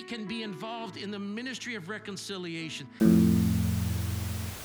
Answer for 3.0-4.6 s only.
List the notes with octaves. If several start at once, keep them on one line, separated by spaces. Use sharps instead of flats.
F2 A2